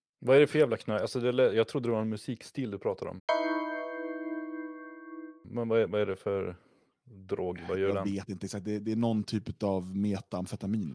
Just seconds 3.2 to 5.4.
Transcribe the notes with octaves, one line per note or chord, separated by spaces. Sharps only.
D#4 E4 B4 C#6 G6 C7